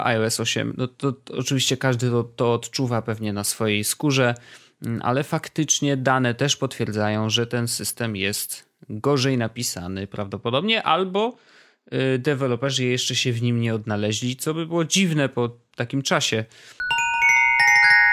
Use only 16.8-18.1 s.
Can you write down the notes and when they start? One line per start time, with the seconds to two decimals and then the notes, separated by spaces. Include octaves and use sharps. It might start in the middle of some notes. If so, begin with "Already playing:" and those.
Already playing: F#6
16.91 A#5 F7
16.98 D#7
17.14 A#5
17.22 C#7
17.29 C7
17.36 A#5
17.60 G#5 A#6
17.67 C7
17.76 A#6
17.83 F#6 G#6
17.90 A#6